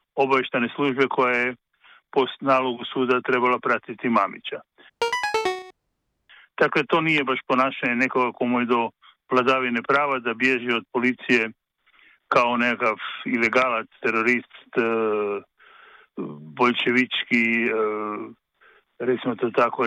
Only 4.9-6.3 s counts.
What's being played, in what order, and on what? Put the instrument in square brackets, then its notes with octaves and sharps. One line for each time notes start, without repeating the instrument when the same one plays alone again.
[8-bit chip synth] A#4
B5
G#5
A4
F#4